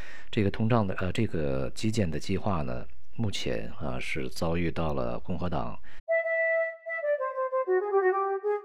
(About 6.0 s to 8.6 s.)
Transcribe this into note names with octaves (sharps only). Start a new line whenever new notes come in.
E5
E5
E5
D5
C5
C5
C5
F#4
G#4
G4
F#4
G4
G#4